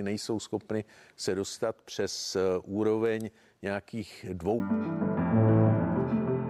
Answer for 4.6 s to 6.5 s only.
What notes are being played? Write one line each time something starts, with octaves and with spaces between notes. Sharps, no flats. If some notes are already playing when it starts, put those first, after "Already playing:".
Already playing: G2
A3
E3
G1
F2
A2 A3
E3
G1
F2
C3
A3
C3